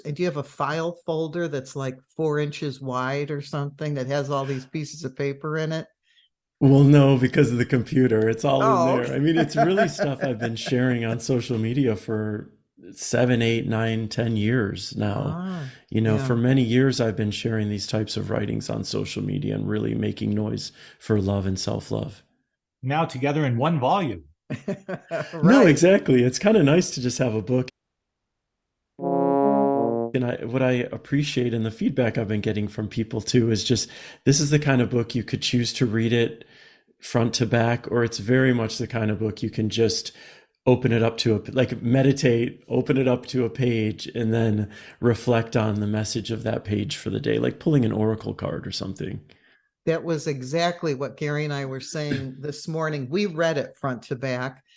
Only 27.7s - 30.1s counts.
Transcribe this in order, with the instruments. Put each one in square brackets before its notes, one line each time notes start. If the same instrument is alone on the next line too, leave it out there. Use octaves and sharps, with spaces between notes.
[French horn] C#3 [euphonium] F3
[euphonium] G#3
A#2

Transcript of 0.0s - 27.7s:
And do you have a file folder that's like four inches wide or something that has all these pieces of paper in it? Well, no, because of the computer. It's all oh, in there. I mean, it's really stuff I've been sharing on social media for seven, eight, nine, ten years now. Ah, you know, yeah. for many years, I've been sharing these types of writings on social media and really making noise for love and self love. Now together in one volume. right. No, exactly. It's kind of nice to just have a book.